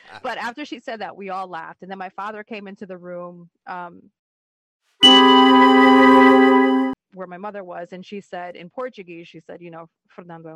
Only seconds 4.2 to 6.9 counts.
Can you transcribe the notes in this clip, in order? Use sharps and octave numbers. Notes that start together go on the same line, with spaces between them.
C4 G4 G#4 B5 F#7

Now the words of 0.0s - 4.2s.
But after she said that, we all laughed. And then my father came into the room um,